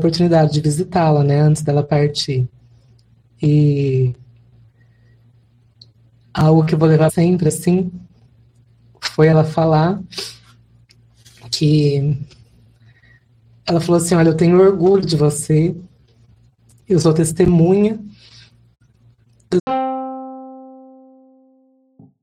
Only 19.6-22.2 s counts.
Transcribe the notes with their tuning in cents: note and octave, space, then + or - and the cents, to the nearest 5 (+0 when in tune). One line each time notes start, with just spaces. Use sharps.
C4 +5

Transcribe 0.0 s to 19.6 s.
oportunidade de visitá-la, né, antes dela partir. E algo que eu vou levar sempre, assim, foi ela falar que ela falou assim, olha, eu tenho orgulho de você, eu sou testemunha da